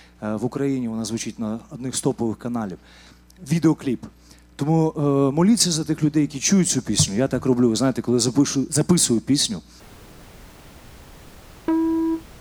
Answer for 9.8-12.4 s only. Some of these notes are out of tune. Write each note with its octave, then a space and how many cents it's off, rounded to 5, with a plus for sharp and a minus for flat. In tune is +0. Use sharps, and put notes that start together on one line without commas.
E4 -20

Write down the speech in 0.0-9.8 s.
Е, В Україні вона звучить на одних з топових каналів. Відеокліп. Тому е, моліться за тих людей, які чують цю пісню. Я так роблю. Ви знаєте, коли запишу, записую пісню,